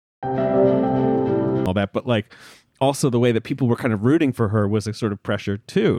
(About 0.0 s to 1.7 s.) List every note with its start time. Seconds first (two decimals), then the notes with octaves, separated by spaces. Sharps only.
0.23 C3 G5
0.38 G3 E5
0.53 C3 D5
0.68 A3
0.83 C3 G5
0.98 A3
1.13 A2
1.28 G3
1.44 C3